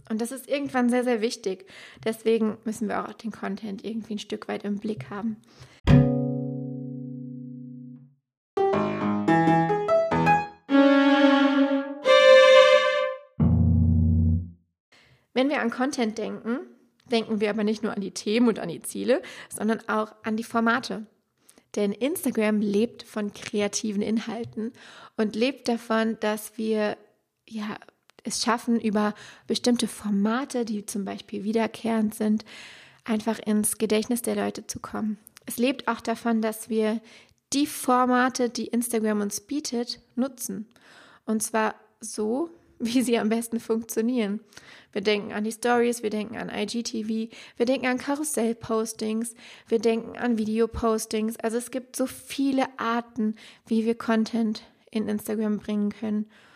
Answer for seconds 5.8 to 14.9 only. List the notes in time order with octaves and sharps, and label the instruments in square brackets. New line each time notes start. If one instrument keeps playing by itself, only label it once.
[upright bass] C#3 B3
[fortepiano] G4
G#1
G#2
E3
E3
G#4
E5
E2
G#5
[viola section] C#4 D4
C5 D5
[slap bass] F2 A#2 E3 A3